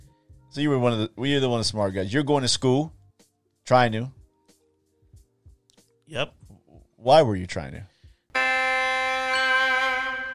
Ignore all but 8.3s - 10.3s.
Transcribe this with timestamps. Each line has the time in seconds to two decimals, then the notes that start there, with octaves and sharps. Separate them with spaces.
8.35 C4 A6 E7
9.33 G6 F#7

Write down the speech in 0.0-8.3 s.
So you were one of the. Well, you're the one of the smart guys. You're going to school, trying to. Yep. Why were you trying to?